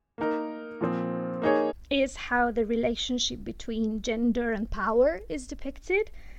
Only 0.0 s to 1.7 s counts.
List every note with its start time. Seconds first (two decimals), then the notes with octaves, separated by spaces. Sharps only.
0.18 A#3 D#4 A#4
0.81 A#2 F3 C4
1.42 A#3 D#4 G#4 C#5